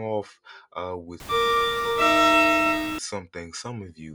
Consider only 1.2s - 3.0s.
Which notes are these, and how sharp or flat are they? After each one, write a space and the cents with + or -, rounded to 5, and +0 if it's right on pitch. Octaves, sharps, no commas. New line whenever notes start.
A#4 +0 D6 +0
D#4 +0 E5 +25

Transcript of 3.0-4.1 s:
something some of you